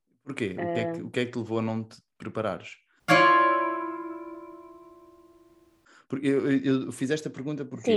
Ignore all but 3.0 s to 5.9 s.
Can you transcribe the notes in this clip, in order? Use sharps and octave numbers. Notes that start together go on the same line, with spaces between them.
E4 F4 C#5 D5 F5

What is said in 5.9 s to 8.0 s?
Porque eu, eu fiz esta pergunta porquê?